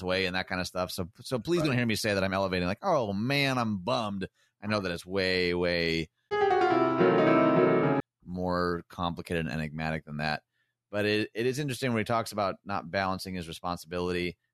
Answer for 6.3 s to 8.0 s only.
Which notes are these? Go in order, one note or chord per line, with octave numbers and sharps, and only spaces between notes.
G#4
G4
F#4
F4
C3 E4
D#3 F#3 A3 F4
D#4
C3 E4
D#3 F#3 A3
C#3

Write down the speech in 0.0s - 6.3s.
way and that kind of stuff. So, so please right. don't hear me say that I'm elevating like, oh man, I'm bummed. I know that it's way, way